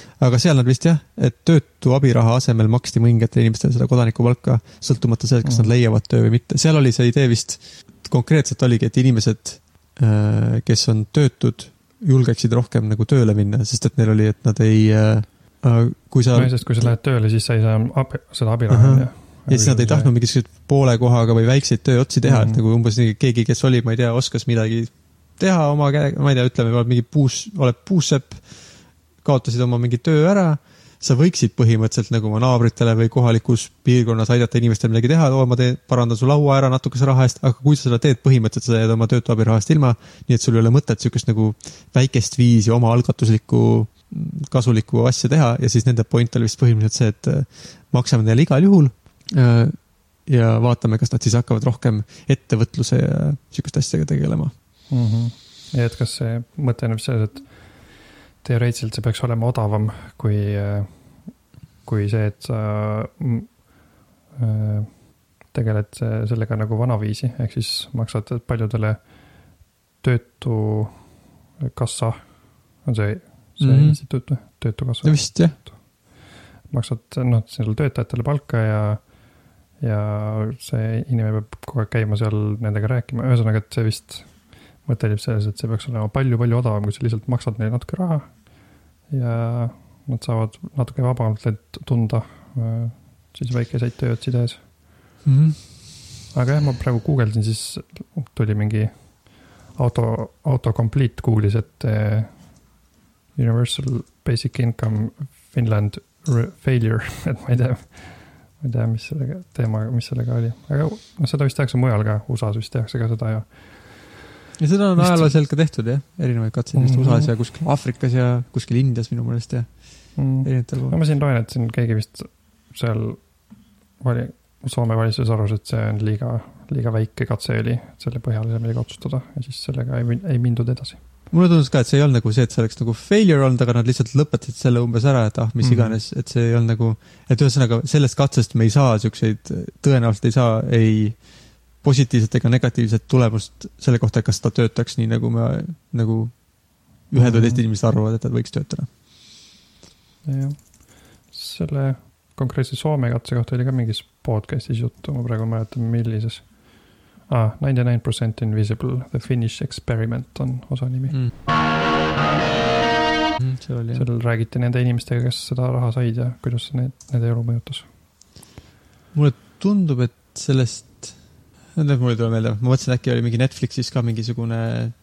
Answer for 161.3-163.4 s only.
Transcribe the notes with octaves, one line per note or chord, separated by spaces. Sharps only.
D#2 C#5 F5 C#6
D#2
D2 D#5 F5
B1 A#3 D#5
D#4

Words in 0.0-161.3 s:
aga seal nad vist jah, et töötu abiraha asemel maksti mõningatele inimestele seda kodanikupalka, sõltumata sellest, kas mm. nad leiavad töö või mitte. seal oli see idee vist, konkreetselt oligi, et inimesed, äh, kes on töötud, julgeksid rohkem nagu tööle minna, sest et neil oli, et nad ei, äh, kui sa. sest kui sa lähed tööle, siis sa ei saa abi, seda abiraha uh, -huh ja siis nad ei tahtnud mingisuguseid poole kohaga või väikseid tööotsi teha mm, -hmm. et nagu umbes nii keegi, kes oli, ma ei tea, oskas midagi teha oma käega, ma ei tea, ütleme, mingi puus, oled puussepp, kaotasid oma mingi töö ära, sa võiksid põhimõtteliselt nagu oma naabritele või kohalikus piirkonnas aidata inimestel midagi teha, oo, ma teen, parandan su laua ära natukese raha eest, aga kui sa seda teed, põhimõtteliselt sa jääd oma töötu abirahast ilma, nii et sul ei ole mõtet sihukest nagu väikest viisi omaalgatuslikku kasulikku asja teha ja siis nende point oli vist põhimõtteliselt see, et äh, maksame neile igal juhul Äh, ja vaatame, kas nad siis hakkavad rohkem ettevõtluse ja sihukeste asjadega tegelema mm. -hmm. ja et kas see mõte on selles, et teoreetiliselt see peaks olema odavam kui, kui see, et sa äh, tegeled sellega nagu vanaviisi, ehk siis maksad paljudele töötukassa, on see, see mm -hmm. instituut või, töötukassa? vist jah. maksad noh, sellele töötajatele palka ja ja see inimene peab kogu aeg käima seal nendega rääkima, ühesõnaga, et see vist mõte oli selles, et see peaks olema palju-palju odavam, kui sa lihtsalt maksad neile natuke raha. ja nad saavad natuke vabamalt end tunda äh, siis väikeseid tööotsi tehes mm. -hmm. aga jah, ma praegu guugeldasin, siis tuli mingi auto, autocomplete googlis, et äh, Universal Basic Income Finland failure, et ma ei tea ma ei tea, mis sellega, teemaga, mis sellega oli, aga noh, seda vist tehakse mujal ka, USA-s vist tehakse ka seda ja. Ja seda on ajalooliselt ka tehtud jah, erinevaid katseid mm -hmm. USA-s ja kuskil Aafrikas ja kuskil Indias minu meelest ja mm.. erinevatel pool. no ma siin loen, et siin keegi vist seal vali-, Soome valitsus arvas, et see on liiga, liiga väike katse oli, et selle põhjal ei saa midagi otsustada ja siis sellega ei, ei mindud edasi mulle tundus ka, et see ei olnud nagu see, et see oleks nagu failure olnud, aga nad lihtsalt lõpetasid selle umbes ära, et ah, mis mm -hmm. iganes, et see ei olnud nagu, et ühesõnaga sellest katsest me ei saa siukseid, tõenäoliselt ei saa ei positiivset ega negatiivset tulemust selle kohta, kas ta töötaks nii, nagu me, nagu ühed või teised inimesed arvavad, et ta võiks töötada. jah, selle konkreetse Soome katse kohta oli ka mingis podcast'is juttu, ma praegu ei mäleta, millises ah,. Ninety nine percent invisible, the Finnish experiment on osa nimi mm.